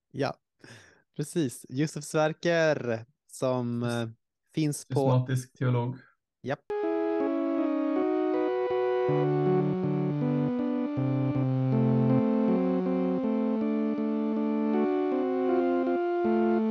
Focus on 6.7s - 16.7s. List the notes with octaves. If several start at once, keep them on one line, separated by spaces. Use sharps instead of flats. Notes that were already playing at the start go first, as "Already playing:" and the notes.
Already playing: G#4
E4
C#4
D#4
F#4
B4
F#4
D3
F#3
D3
B3
D4
C3
C3
A3
C4
F#3
C4
A3
D4
A3
D4
F#4
C4
F4
F4
A3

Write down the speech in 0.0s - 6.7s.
Ja, precis. Josef Sverker som eh, finns på Systematisk teolog.